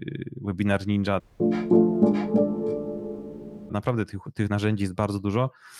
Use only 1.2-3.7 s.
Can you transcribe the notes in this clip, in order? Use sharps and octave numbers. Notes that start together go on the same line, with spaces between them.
F3 A3 D4 F4
F3 A3 D4 F4
G#3 D4 A4 D5
G#3 D4 A4 D5